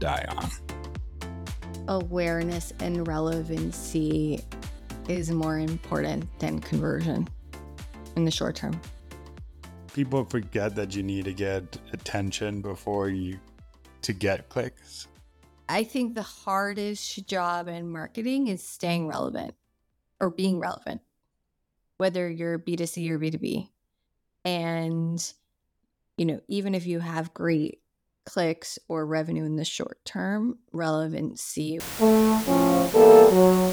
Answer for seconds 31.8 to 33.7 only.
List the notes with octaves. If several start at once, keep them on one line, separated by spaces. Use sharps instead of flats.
A3
A2 F3 C#4
E3 G3 A#3 B3 A4
F#3